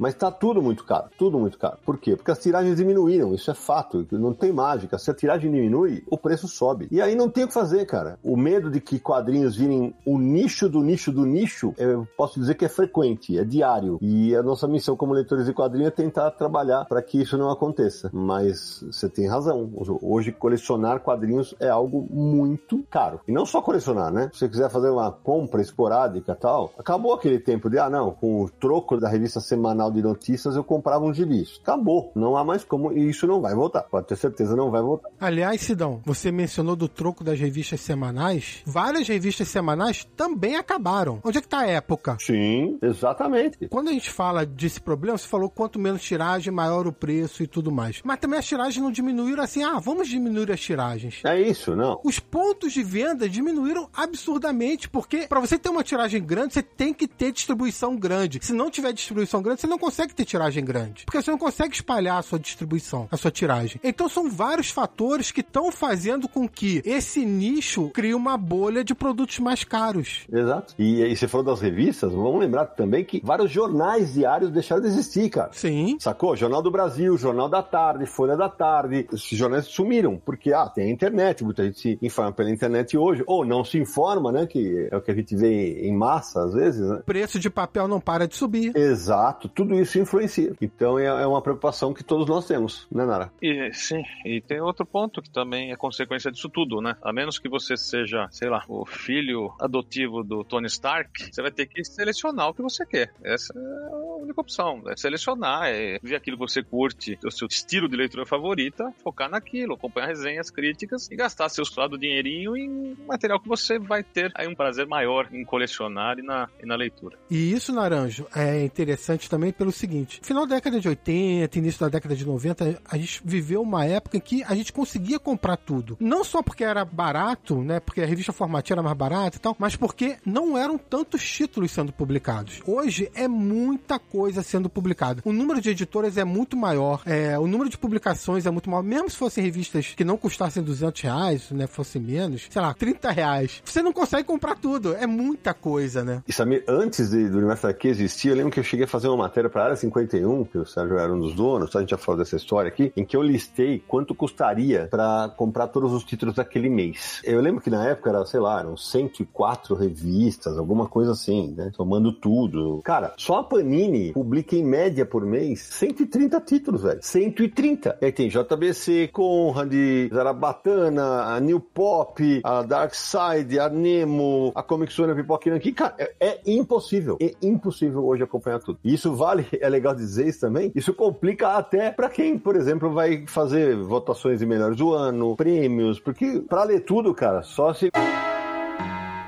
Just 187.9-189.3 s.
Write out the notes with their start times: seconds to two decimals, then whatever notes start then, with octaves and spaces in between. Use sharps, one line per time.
187.94 C#4 D#4 E4 G#4 E5
188.79 F#2